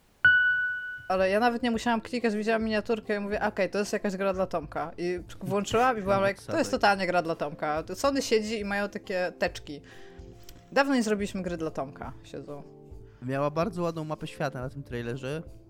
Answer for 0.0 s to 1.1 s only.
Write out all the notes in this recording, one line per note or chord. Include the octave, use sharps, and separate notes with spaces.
F#6